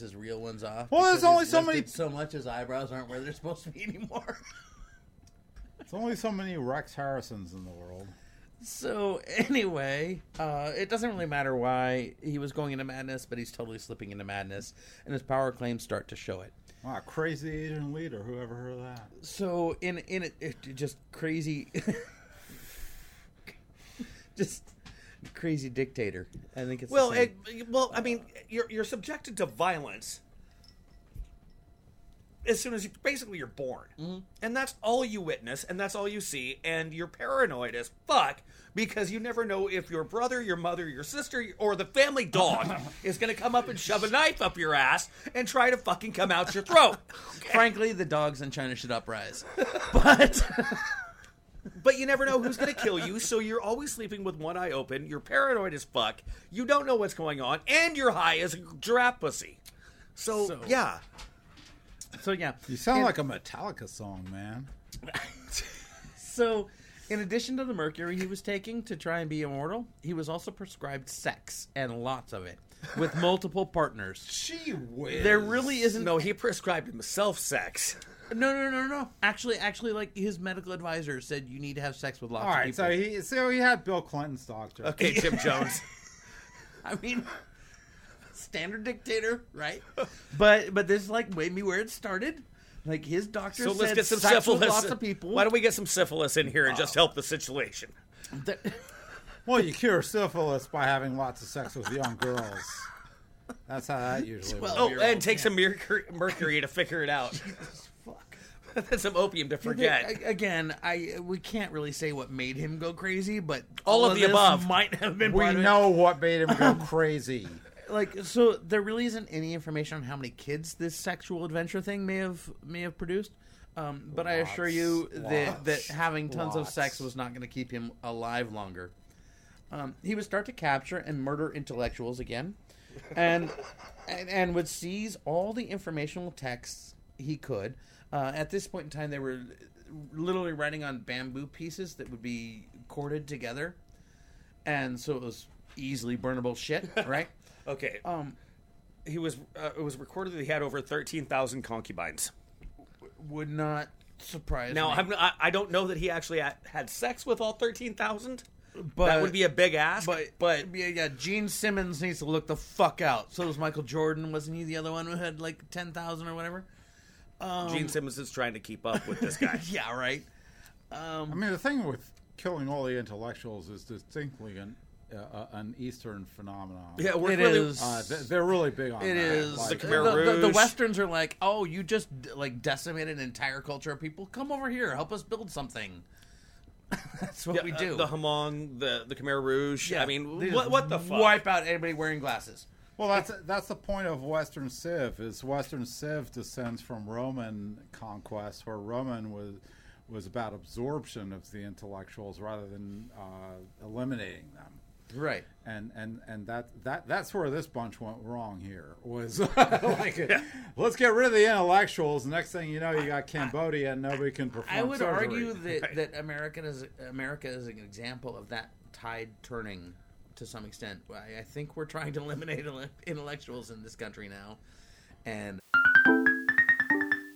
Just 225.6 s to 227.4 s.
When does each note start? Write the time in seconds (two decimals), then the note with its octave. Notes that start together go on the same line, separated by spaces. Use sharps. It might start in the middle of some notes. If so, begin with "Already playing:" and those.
225.74 F6
225.85 F#6
225.95 G6
226.05 C4 E4 A4 G6
226.26 G#6
226.49 A6
226.58 A#6
226.69 A#6
226.80 A6
226.90 D4 G4 A#6
227.01 A6
227.12 A6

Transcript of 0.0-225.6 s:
his real ones off. Well, there's only he's so many- So much his eyebrows aren't where they're supposed to be anymore. There's only so many Rex Harrisons in the world. So anyway, uh, it doesn't really matter why he was going into madness, but he's totally slipping into madness, and his power claims start to show it. Wow, crazy Asian leader. Who ever heard of that? So in in it, it just crazy, just crazy dictator. I think it's the Well, same. it, well, I mean, you're you're subjected to violence as soon as you basically you're born, Mm-hmm. and that's all you witness, and that's all you see, and you're paranoid as fuck because you never know if your brother, your mother, your sister, or the family dog is going to come up and shove a knife up your ass and try to fucking come out your throat. Frankly, the dogs in China should uprise. But But you never know who's going to kill you, so you're always sleeping with one eye open. You're paranoid as fuck. You don't know what's going on, and you're high as a giraffe pussy. So, So- yeah, so yeah, You sound And- like a Metallica song, man. So, in addition to the mercury he was taking to try and be immortal, he was also prescribed sex and lots of it with multiple partners. Gee whiz. There really isn't no, he prescribed himself sex. no no no no. Actually, actually, like his medical advisor said, you need to have sex with lots All of right, people. so he so he had Bill Clinton's doctor. Okay, Jim Jones. I mean, standard dictator, right? but but this is like maybe where it started. Like his doctor So said, let's get some sex with syphilis. lots of people. Why don't we get some syphilis in here and just oh. help the situation? Th- Well, you cure syphilis by having lots of sex with young girls. That's how that usually Well, works. Oh, and take some mercury, mercury to figure it out. Fuck. That's some opium to forget. A- Again, I we can't really say what made him go crazy, but All of the this above. might have been. We part of it. know what made him go crazy. like so. There really isn't any information on how many kids this sexual adventure thing may have may have produced. Um, but I assure you that that having tons of sex was not going to keep him alive longer. Um, he would start to capture and murder intellectuals again, and and, and would seize all the informational texts he could. Uh, at this point in time, they were literally writing on bamboo pieces that would be corded together, and so it was easily burnable shit, right? Okay. um, he was. Uh, it was recorded that he had over thirteen thousand concubines. would not surprise Now, me. I'm, I, I don't know that he actually had, had sex with all thirteen thousand. But- that would be a big ask. But But, yeah, yeah, Gene Simmons needs to look the fuck out. So does Michael Jordan. Wasn't he the other one who had like ten thousand or whatever? Gene Simmons is trying to keep up with this guy. Yeah, right. I mean, the thing with killing all the intellectuals is distinctly an uh, an Eastern phenomenon. yeah, we're It really. is. Uh, they- they're really big on It that. is Like, The the, Khmer the, the Rouge. Westerns are like, oh, you just like decimated an entire culture of people. Come over here, help us build something. That's what Yeah, we uh, do. the Hmong, the the Khmer Rouge. I mean, what what the fuck? Wipe out anybody wearing glasses. Well, that's that's the point of Western Civ. Is Western Civ descends from Roman conquest, where Roman was was about absorption of the intellectuals rather than uh, eliminating them. Right. And and and that that that's where this bunch went wrong. Here was like, let's get rid of the intellectuals. Next thing you know, you got Cambodia, and nobody can perform. I would surgery. argue that, that America is America is an example of that tide turning to some extent. I, I think we're trying to eliminate intellectuals in this country now, and